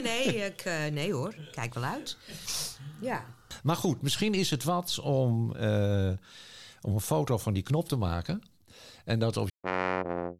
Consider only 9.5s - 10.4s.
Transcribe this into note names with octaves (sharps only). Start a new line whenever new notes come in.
F#2
F2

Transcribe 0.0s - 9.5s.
nee. Ik, eh, nee hoor, kijk wel uit. Ja. Maar goed, misschien is het wat om, eh, om een foto van die knop te maken. En dat op